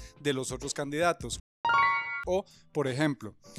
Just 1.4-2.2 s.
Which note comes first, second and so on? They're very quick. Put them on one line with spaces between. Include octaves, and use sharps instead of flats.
A#5 F6 C#6 C#7 B6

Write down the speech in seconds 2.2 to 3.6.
O, por ejemplo,